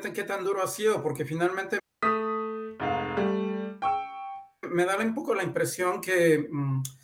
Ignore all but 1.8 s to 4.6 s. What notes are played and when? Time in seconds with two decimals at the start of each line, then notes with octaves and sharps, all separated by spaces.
2.02 A3 D#6 B6
2.80 F1 G#2 F5
3.17 G3 A3
3.82 G5 C#6 E6